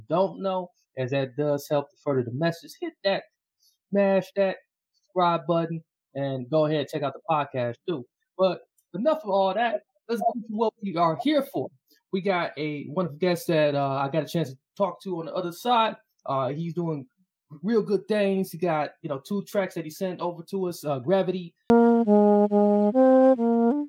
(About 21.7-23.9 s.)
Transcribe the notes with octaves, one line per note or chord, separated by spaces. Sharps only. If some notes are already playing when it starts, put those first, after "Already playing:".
Already playing: A#3
G#3
G#3
C4
A#3
D4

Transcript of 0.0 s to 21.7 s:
don't know, as that does help to further the message. Hit that, smash that subscribe button, and go ahead and check out the podcast too. But enough of all that. Let's get to what we are here for. We got a wonderful guest that uh, I got a chance to talk to on the other side. Uh, he's doing real good things. He got you know two tracks that he sent over to us. Uh, Gravity